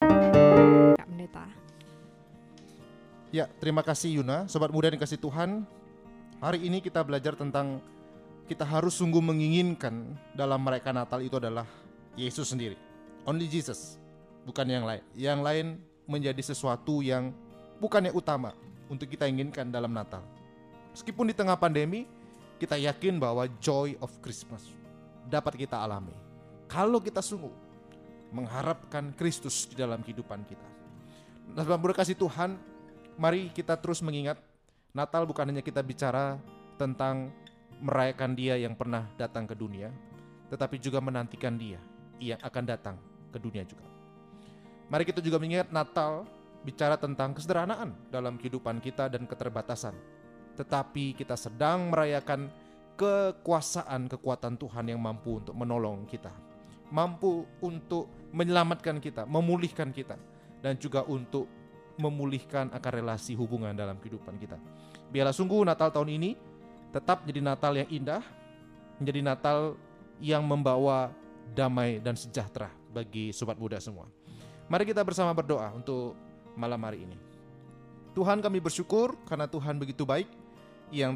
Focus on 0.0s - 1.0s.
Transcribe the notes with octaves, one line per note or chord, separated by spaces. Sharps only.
D#4
G3 D4
D3 D4
G#4
D4 A#4